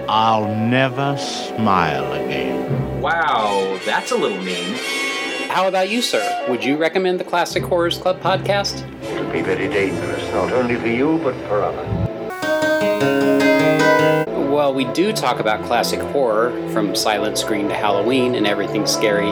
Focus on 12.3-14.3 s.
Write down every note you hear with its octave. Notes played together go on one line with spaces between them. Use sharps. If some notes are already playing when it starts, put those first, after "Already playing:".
Already playing: F#4
D#4
D#4
G#3
C#3
G#3
D#4 G#4
D#3
D#4 B4
D#3